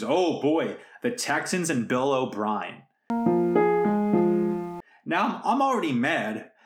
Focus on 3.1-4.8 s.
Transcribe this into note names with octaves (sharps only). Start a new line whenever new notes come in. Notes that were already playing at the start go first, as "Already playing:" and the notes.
Already playing: A#3
F3
G#4
G#3
F3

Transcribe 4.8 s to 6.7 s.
Now, I'm already mad